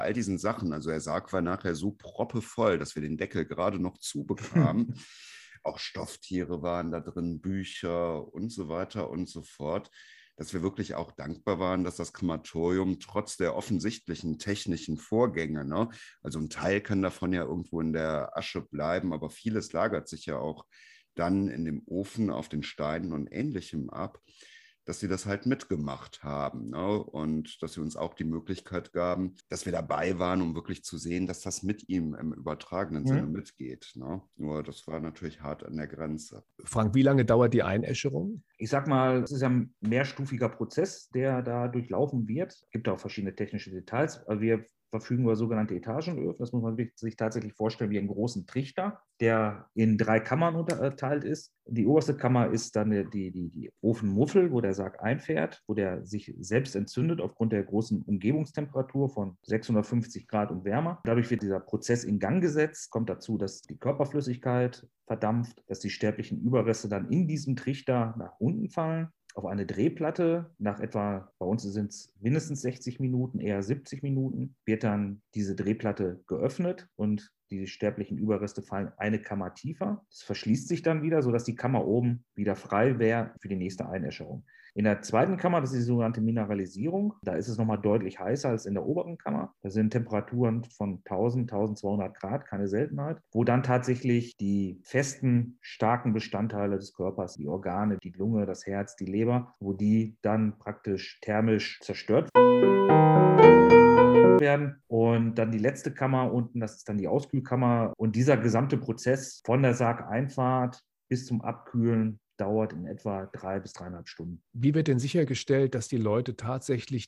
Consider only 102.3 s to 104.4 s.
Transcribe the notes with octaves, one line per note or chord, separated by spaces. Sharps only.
B2 B4
G3
D#3
F#3
A4
E2 A#4
B2 A#4
B2 B4
A#4
F#3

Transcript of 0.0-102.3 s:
all diesen Sachen. Also der Sarg war nachher so proppevoll, dass wir den Deckel gerade noch zubekamen. auch Stofftiere waren da drin, Bücher und so weiter und so fort, dass wir wirklich auch dankbar waren, dass das Krematorium trotz der offensichtlichen technischen Vorgänge, ne, also ein Teil kann davon ja irgendwo in der Asche bleiben, aber vieles lagert sich ja auch dann in dem Ofen auf den Steinen und ähnlichem ab, dass sie das halt mitgemacht haben ne? und dass sie uns auch die Möglichkeit gaben, dass wir dabei waren, um wirklich zu sehen, dass das mit ihm im übertragenen. Sinne mitgeht. Ne? Nur das war natürlich hart an der Grenze. Frank, wie lange dauert die Einäscherung? Ich sag mal, es ist ja ein mehrstufiger Prozess, der da durchlaufen wird. Es gibt auch verschiedene technische Details. Aber wir verfügen über sogenannte Etagenöfen. Das muss man sich tatsächlich vorstellen wie einen großen Trichter, der in drei Kammern unterteilt ist. Die oberste Kammer ist dann die, die, die Ofenmuffel, wo der Sarg einfährt, wo der sich selbst entzündet aufgrund der großen Umgebungstemperatur von 650 Grad und wärmer. Dadurch wird dieser Prozess in Gang gesetzt, kommt dazu, dass die Körperflüssigkeit verdampft, dass die sterblichen Überreste dann in diesem Trichter nach unten fallen auf eine Drehplatte. Nach etwa, bei uns sind es mindestens 60 Minuten, eher 70 Minuten, wird dann diese Drehplatte geöffnet und die sterblichen Überreste fallen eine Kammer tiefer. Es verschließt sich dann wieder, sodass die Kammer oben wieder frei wäre für die nächste Einäscherung. In der zweiten Kammer, das ist die sogenannte Mineralisierung, da ist es nochmal deutlich heißer als in der oberen Kammer. Da sind Temperaturen von 1000, 1200 Grad, keine Seltenheit, wo dann tatsächlich die festen, starken Bestandteile des Körpers, die Organe, die Lunge, das Herz, die Leber, wo die dann praktisch thermisch zerstört